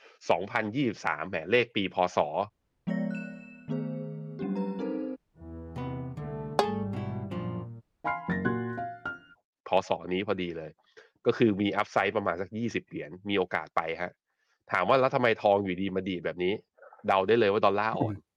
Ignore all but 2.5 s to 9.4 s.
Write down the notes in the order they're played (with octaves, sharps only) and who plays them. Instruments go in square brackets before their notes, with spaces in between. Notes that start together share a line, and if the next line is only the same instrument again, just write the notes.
[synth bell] F3 G#3 B3 C#5 D5 A#6
F#6 E7
D#3 A3 B3 G#4 C5
F#3 G3 C#4 D4 G4
B4 A#5
C4 D#4 A4 A#4 C5
[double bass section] E2 E3
[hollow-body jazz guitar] C3 B3
[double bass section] C2 A3 [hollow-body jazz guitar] D3
[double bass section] G#1 G#2 G3 [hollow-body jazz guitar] A3 A4 A5 [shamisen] G#4
[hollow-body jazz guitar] B2 E4
[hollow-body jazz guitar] F#2 F3 D4 [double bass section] A#2
[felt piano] F5 G#5 B5 C6 F6 C7
F#1 A6 A#6
A#2 F#4 C6 F#6 G#6
F5
F6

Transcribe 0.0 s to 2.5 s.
สองพันยี่สามแหมเลขปีพศ